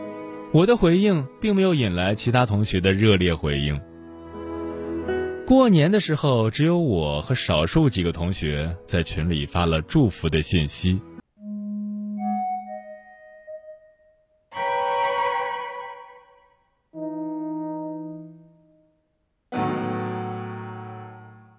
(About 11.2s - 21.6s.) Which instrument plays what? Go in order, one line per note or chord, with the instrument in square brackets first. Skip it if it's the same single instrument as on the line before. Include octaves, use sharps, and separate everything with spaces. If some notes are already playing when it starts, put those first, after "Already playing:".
[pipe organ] G#3
F#5
D#5
[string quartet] B4 C#5 G5 A#5 B5 C#6
[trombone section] E3 D#4
[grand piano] A2 D#3 F#3 B3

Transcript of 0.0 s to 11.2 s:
我的回应并没有引来其他同学的热烈回应。过年的时候，只有我和少数几个同学在群里发了祝福的信息。